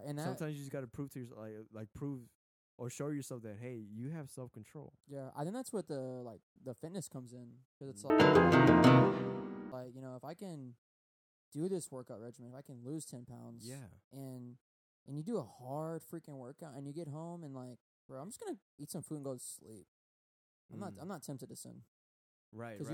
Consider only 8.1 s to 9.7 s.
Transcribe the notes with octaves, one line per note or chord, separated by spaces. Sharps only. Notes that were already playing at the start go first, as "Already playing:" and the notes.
Already playing: D#4 E4 A4
D3 F#3 A#3 B4
F2 G#4
F4
C3 D#3 E4
D#4
F2 A#3
C3 D#3 B3
G3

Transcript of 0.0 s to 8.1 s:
And Sometimes you just got to prove to yourself, like like prove or show yourself that hey, you have self control. Yeah, I think that's what the like the fitness comes in because it's Mm.